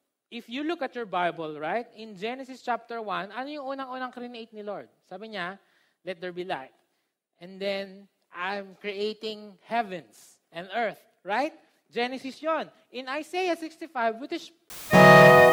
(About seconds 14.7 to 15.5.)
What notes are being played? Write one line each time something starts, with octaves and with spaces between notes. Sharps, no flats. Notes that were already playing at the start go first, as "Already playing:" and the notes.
D3 E3 F#3 B3 F#4 D#5